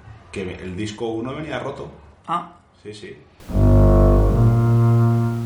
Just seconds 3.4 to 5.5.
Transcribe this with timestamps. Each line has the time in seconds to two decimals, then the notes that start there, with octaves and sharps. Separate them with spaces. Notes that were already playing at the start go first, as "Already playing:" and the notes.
3.52 G1
4.33 A#2